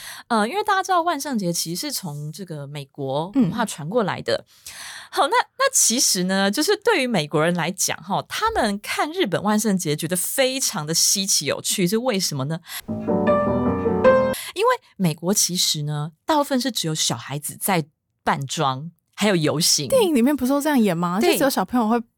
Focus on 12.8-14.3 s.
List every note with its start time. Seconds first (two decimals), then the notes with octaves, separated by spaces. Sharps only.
12.88 A1
13.07 G2 F#3 A3
13.27 E1 D5
13.46 E2 B2 G3
13.65 F#2
13.85 F#3 A3
14.04 E1 C5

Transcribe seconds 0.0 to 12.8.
呃，因为大家知道万圣节其实是从这个美国文化传过来的。好，那那其实呢，就是对于美国人来讲哈，他们看日本万圣节觉得非常的稀奇有趣，是为什么呢？